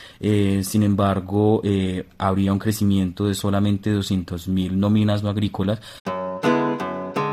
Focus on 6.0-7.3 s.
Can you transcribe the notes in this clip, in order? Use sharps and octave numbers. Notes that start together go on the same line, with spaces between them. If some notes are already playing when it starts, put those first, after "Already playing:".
F#2
D3 G#3 B3 E4
F#2
D3 G#3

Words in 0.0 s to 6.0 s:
Eh, sin embargo, eh, habría un crecimiento de solamente 200.000 nóminas no agrícolas